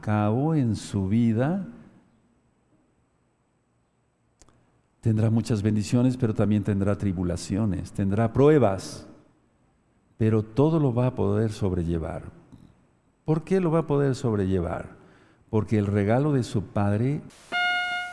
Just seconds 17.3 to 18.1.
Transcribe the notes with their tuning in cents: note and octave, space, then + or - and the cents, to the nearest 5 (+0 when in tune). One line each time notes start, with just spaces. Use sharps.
F5 +45